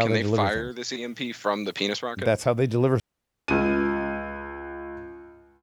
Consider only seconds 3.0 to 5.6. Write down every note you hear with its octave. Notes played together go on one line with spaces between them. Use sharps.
C#2 D#7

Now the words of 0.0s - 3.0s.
can they they, deliver fire this EMP from the penis rocket? That's how they deliver